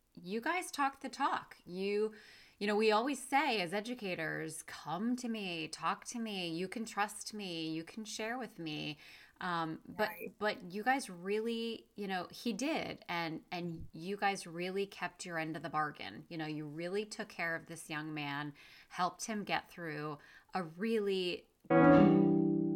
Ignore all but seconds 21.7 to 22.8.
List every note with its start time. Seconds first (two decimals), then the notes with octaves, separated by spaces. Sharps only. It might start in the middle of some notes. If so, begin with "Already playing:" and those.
Already playing: E3 B3 C#4
21.80 D4
21.97 G3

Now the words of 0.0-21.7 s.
you guys talk the talk. You, you know, we always say as educators, come to me, talk to me. You can trust me. You can share with me. Um, but right. but you guys really, you know, he did, and and you guys really kept your end of the bargain. You know, you really took care of this young man, helped him get through a really